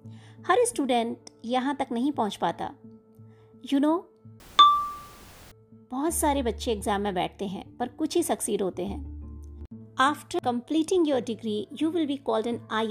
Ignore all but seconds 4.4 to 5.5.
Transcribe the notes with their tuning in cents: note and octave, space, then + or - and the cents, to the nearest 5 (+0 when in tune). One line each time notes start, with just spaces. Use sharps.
D6 -5